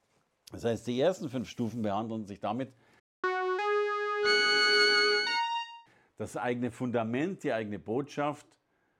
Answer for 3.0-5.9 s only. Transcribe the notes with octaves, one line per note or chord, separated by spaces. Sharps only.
F#4
G#4
F#6 C#7
A#5